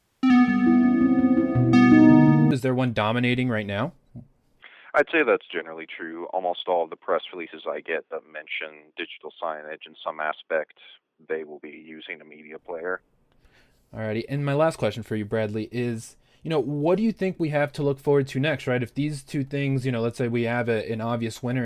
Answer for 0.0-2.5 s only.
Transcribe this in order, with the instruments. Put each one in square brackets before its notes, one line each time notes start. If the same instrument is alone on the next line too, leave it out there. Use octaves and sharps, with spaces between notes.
[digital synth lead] C4
[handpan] A#3 [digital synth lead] B3
[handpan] G3
E4
C#4
C4
C4
E4
B2
[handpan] G3 [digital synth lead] B3
[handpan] D#4
D3
A#3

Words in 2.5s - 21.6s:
Is there one dominating right now? I'd say that's generally true. Almost all of the press releases I get that mention digital signage in some aspect, they will be using a media player. Alrighty, and my last question for you, Bradley, is you know what do you think we have to look forward to next? Right, if these two things, you know, let's say we have a, an obvious winner